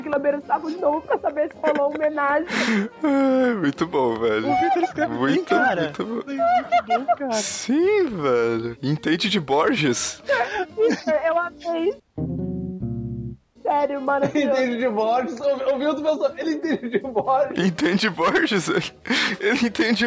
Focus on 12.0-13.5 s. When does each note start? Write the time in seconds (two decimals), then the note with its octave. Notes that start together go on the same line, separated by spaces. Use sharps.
12.18 E2 C3 D#3
12.29 F3
12.39 F#3
12.80 C2 A#2